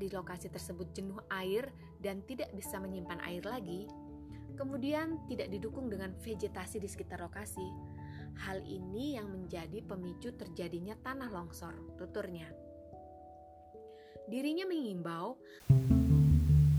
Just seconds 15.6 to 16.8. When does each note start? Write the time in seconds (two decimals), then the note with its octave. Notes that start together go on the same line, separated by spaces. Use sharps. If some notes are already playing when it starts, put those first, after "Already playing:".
15.70 C3
15.90 D#2 A3 C4
16.10 D3
16.30 D#2
16.49 D3